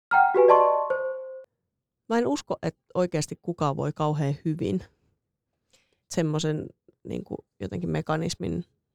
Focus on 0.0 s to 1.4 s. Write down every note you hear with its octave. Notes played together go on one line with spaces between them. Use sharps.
F#5 G5 A#5 F6
F#4 G4 B4 G#5
D5 D#5 A5 C6 C#6
C5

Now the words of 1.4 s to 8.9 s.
mä en usko, että oikeasti kukaan voi kauhean hyvin semmoisen niin jotenkin mekanismin